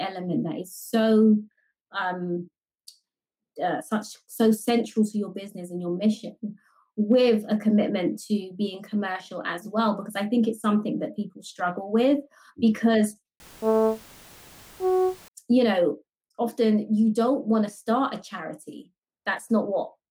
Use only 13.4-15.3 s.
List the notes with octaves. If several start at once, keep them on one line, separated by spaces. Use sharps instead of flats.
A3
F#4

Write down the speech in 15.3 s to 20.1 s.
you know often you don't want to start a charity. That's not what